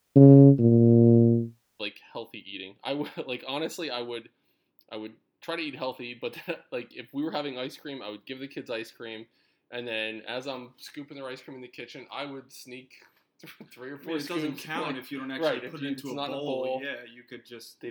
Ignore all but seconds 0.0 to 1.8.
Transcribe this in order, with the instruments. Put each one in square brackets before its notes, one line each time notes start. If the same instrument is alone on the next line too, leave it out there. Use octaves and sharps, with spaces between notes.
[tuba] C#3
A#2